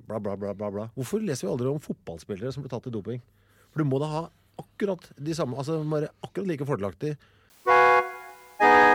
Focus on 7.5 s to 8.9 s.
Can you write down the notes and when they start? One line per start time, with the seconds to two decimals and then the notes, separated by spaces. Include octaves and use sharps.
7.66 F#4 B4 F5 G#5
8.60 B3 D#4 G#4 D#5 G#5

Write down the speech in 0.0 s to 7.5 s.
Bla, bla, bla. bla, bla. Hvorfor leser vi aldri om fotballspillere som blir tatt i doping? For du må da ha akkurat de samme Altså bare akkurat like fordelaktig.